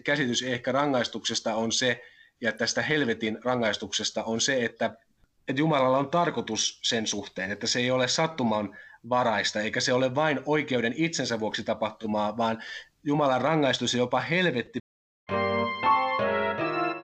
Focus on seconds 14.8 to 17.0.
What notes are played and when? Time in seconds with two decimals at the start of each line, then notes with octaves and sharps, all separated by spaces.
15.29 G2 G3 A#3 C6
15.83 C4 A5 C#6
16.19 F#2 G#3 A#4 C#5 E5
16.58 D#3 E4 F4 G4 E6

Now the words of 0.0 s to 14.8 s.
käsitys ehkä rangaistuksesta on se, ja tästä helvetin rangaistuksesta on se, että, että Jumalalla on tarkoitus sen suhteen, että se ei ole sattuman varaista, eikä se ole vain oikeuden itsensä vuoksi tapahtumaa, vaan Jumalan rangaistus ja jopa helvetti